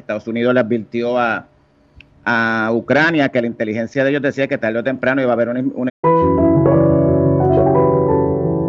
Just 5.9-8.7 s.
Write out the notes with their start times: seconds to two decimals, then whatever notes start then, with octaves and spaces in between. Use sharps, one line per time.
6.03 E3 B4 B5
6.21 F#2
6.38 F#2 E4 E5
6.55 C#3
6.66 C#5
6.72 E3 D5
6.89 F#2
7.06 F#2
7.23 C#3
7.40 F#2 F#4 F#5
7.48 E4 E5
7.57 F#2 C#5
7.66 G4 G5
7.74 E3 B4 B5
7.91 E3
8.08 F#2 A4 A5
8.25 F#2
8.42 E3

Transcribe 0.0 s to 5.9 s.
Estados Unidos le advirtió a, Ucrania que la inteligencia de ellos decía que tarde o temprano iba a haber una,